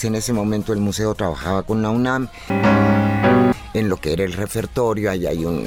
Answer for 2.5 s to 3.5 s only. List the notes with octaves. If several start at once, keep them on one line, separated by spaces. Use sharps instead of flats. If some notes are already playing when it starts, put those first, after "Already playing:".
Already playing: G#2 G3 C#4
G#2 G3 C#4
B2 G3 B3 G4 C#5